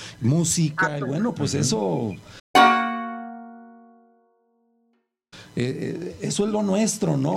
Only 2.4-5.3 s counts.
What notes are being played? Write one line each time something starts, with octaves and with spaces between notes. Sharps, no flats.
A#3 F#4 F#5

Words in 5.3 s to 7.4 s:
eh, eso es lo nuestro, ¿no?